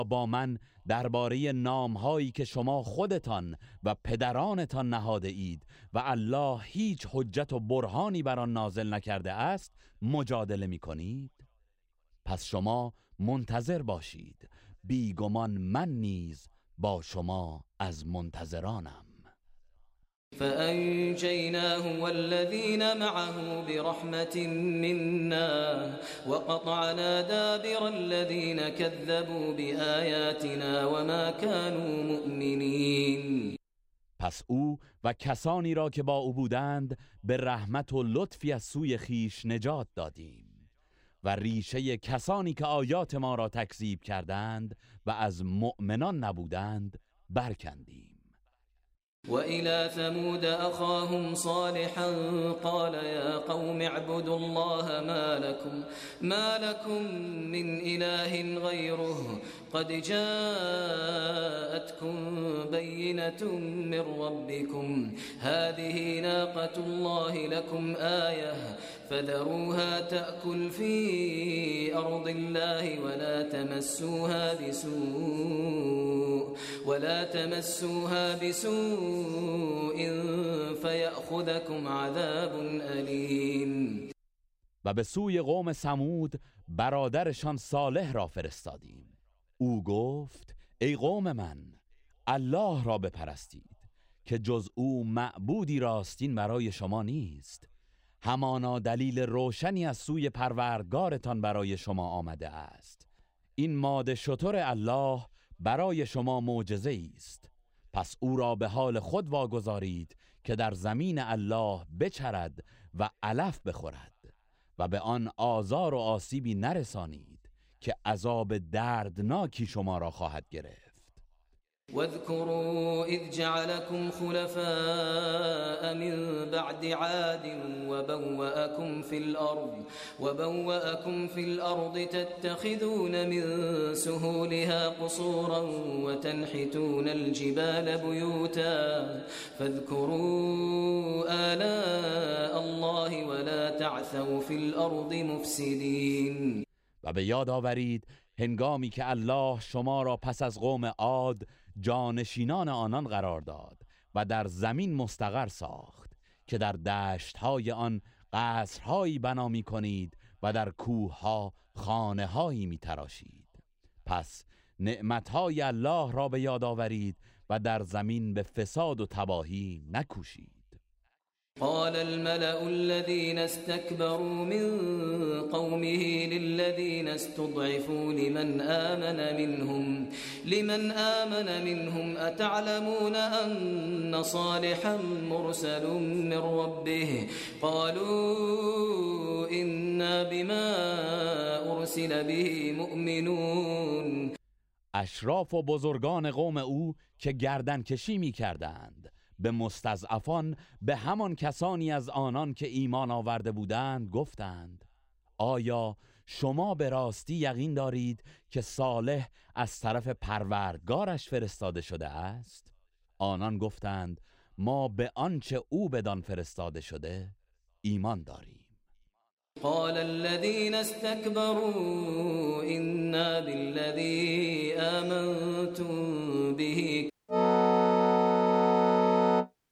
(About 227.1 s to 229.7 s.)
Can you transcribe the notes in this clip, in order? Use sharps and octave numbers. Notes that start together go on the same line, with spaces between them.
F#3 B3 A4 D#5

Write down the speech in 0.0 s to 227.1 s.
با من درباره نامهایی که شما خودتان و پدرانتان نهاده اید و الله هیچ حجت و برهانی بر آن نازل نکرده است مجادله می کنید؟ پس شما منتظر باشید. بیگمان من نیز با شما از منتظرانم. فأنجيناه والذين معه برحمة منا وقطعنا دابر الذين كذبوا بآياتنا وما كانوا مؤمنين پس او و کسانی را که با او بودند به رحمت و لطفی از سوی خیش نجات دادیم. و ریشه کسانی که آیات ما را تکذیب کردند و از مؤمنان نبودند برکندیم. وإلى ثمود أخاهم صالحا قال يا قوم اعبدوا الله ما لكم ما لكم من إله غيره قد جاءتكم بينة من ربكم. هذه ناقة الله لكم آية. فذروها تأكل في أرض الله ولا تمسوها بسوء ولا تمسوها بسوء فيأخذكم عذاب أليم. و به سوی قوم سمود برادرشان صالح را فرستادیم. او گفت ای قوم من الله را بپرستید که جز او معبودی راستین برای شما نیست. همانا دلیل روشنی از سوی پروردگارتان برای شما آمده است. این ماده شطور الله برای شما معجزه است. پس او را به حال خود واگذارید که در زمین الله بچرد و علف بخورد و به آن آزار و آسیبی نرسانید. که عذاب دردناکی شما را خواهد گرفت. واذكروا إذ جعلكم خلفاء من بعد عاد وبوأكم في الأرض وبوأكم في الأرض تتخذون من سهولها قصورا وتنحتون الجبال بيوتا. فاذكروا آلاء الله ولا تعثوا في الأرض مفسدين. و به یاد آورید هنگامی که الله شما را پس از قوم عاد جانشینان آنان قرار داد و در زمین مستقر ساخت که در دشتهای آن قصرهایی بنا می کنید و در کوهها خانه هایی می تراشید پس نعمتهای الله را به یاد آورید و در زمین به فساد و تباهی نکوشید. قال الملأ الذين استكبروا من قومه للذين استضعفوا لمن آمن منهم لمن آمن منهم أتعلمون أن صالحا مرسل من ربه؟ قالوا إنا بما أرسل به مؤمنون. أشراف و بزرگان قوم أو که گردن کشی می کردند به مستضعفان به همان کسانی از آنان که ایمان آورده بودند گفتند آیا شما به راستی یقین دارید که صالح از طرف پروردگارش فرستاده شده است؟ آنان گفتند ما به آنچه او بدان فرستاده شده ایمان داریم. قال الذين استكبروا إنا بالذي آمنتم به